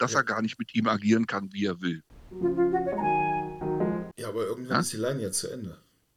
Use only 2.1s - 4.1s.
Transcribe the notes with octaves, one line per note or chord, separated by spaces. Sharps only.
F#3
C#3 F3 F4
F4
F#4
C#5
G#3
A#5
D#3 F#3 G#5
D#3 F#3
F3 G#3